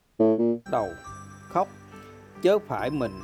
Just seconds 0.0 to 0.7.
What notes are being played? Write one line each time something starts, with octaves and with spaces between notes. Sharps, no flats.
A2
A#2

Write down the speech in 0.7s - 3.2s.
đầu, khóc. Chớ phải mình